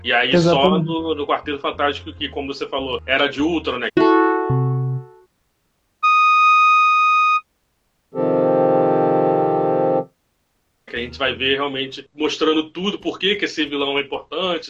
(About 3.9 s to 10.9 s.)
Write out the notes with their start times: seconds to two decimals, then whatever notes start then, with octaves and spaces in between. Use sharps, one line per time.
3.97 E4 F#4 A4
4.50 C3
6.03 D#6
8.14 C3 D#3 F3 C4 G4 A4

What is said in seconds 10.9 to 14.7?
Que a gente vai ver realmente mostrando tudo, por que, que esse vilão é importante